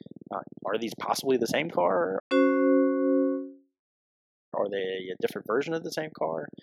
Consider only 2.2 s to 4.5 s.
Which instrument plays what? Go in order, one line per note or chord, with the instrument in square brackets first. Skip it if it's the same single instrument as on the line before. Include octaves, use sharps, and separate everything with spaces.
[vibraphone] C#4 F#4 C5